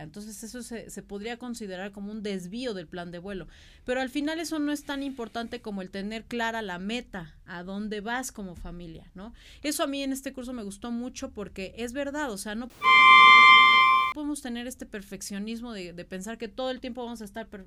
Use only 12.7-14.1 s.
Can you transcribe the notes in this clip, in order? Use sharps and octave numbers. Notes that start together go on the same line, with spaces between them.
C6 D6